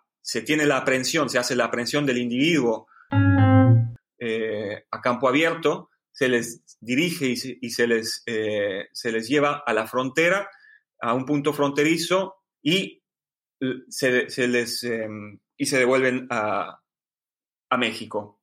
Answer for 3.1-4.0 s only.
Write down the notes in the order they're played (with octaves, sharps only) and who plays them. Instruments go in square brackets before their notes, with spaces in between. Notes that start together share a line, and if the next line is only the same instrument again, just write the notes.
[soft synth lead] G#2 [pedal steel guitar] C#4
[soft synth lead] G2
[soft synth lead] G#2 [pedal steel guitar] C4
[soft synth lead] G#2
A#2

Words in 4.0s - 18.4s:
eh, a campo abierto, se les dirige y se, les, eh, se les lleva a la frontera, a un punto fronterizo y se, les, em, y se devuelven a, México.